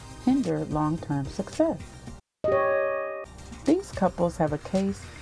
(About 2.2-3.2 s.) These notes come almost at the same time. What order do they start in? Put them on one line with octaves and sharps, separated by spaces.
D#5 G4 C#5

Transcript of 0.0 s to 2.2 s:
hinder long term success.